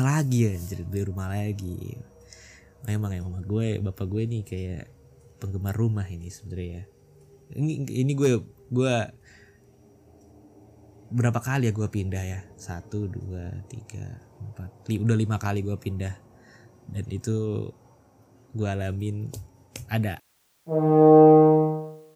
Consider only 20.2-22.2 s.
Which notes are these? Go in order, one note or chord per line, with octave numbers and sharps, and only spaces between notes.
D#3